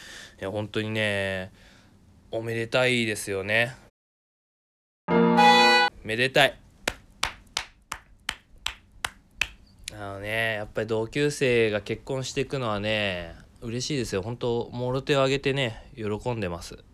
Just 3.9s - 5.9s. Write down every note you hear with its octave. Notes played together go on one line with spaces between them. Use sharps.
F2 A#3
B4 G#5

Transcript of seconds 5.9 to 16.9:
めでたい。あのねやっぱり同級生が結婚していくのはね嬉しいですよ。本当もろ手を挙げてね喜んでます。